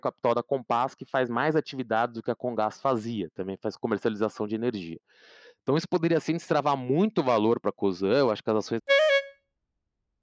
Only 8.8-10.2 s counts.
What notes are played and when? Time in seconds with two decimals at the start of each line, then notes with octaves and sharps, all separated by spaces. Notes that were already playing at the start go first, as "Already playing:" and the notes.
8.89 C#5
8.99 D#5
9.09 C#5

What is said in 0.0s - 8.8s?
capital da Compass, que faz mais atividades do que a Congás fazia, também faz comercialização de energia. Então isso poderia sim destravar muito valor para a Cosan, eu acho que as ações